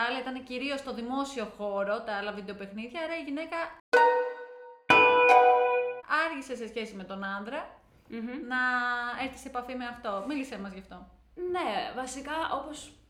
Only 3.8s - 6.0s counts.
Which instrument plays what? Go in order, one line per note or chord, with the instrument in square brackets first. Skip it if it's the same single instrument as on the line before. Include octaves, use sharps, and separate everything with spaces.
[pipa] B4 A#5
[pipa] E4 G4 A4 [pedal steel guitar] B4
[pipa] B2 F#5 G5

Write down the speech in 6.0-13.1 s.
άργησε σε σχέση με τον ανδρα να έρθει σε επαφή με αυτό. Μίλησέ μας γι' αυτό. Ναι, βασικά όπως